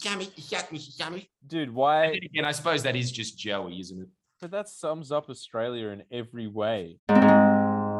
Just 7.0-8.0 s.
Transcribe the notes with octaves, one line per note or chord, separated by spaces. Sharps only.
G#2
C4
G#2
G#3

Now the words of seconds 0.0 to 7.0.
Yummy, Mr. Yummy. dude. Why? then again, I suppose that is just Joey, isn't it? But that sums up Australia in every way.